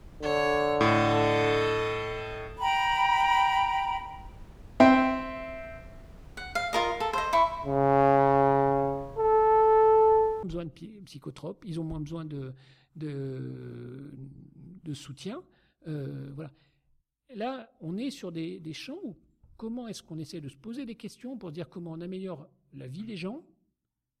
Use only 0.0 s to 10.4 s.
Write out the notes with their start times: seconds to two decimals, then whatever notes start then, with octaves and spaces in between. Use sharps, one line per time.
0.23 D3 C#5
0.81 A2 A4 D#5
2.60 G5 A#5 B5
4.80 C4 E5 G5
6.37 F#5
6.55 F5
6.73 F4 A#4 D#5
7.00 A4
7.13 C5 D#5
7.33 E4 C#6
7.66 C#3
9.19 A4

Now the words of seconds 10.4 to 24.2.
besoin de psychotropes, ils ont moins besoin de, de, de soutien, euh, voilà. Là, on est sur des, des champs où comment est-ce qu'on essaie de se poser des questions pour dire comment on améliore la vie des gens,